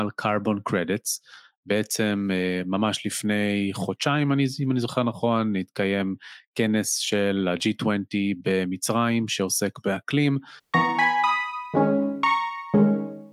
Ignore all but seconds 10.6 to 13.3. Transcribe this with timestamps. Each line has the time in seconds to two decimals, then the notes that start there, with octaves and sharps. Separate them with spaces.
10.74 E3 B3 A#5 C#6
10.99 G#5 B5
11.24 B5 D#6
11.74 D#3 G#3 C#4
12.23 A#5 C#6
12.74 D#3 G#3 C#4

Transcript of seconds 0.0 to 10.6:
על carbon credits, בעצם אה, ממש לפני חודשיים, אם אני זוכר נכון, התקיים כנס של ה-G20 במצרים שעוסק באקלים,